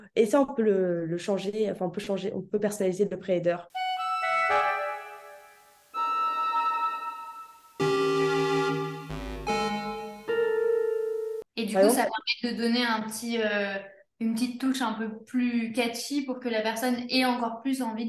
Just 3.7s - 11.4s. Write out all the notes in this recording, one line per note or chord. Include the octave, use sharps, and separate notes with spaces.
F#5
E6
E5 F#5
G#4 D5 G5
A#5 E6
D#3 C#4 G4
G#1
G#3 A4 G#5
A4 A#4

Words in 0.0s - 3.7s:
Et ça, on peut le, changer. Enfin, on peut changer, on peut personnaliser le pré-header.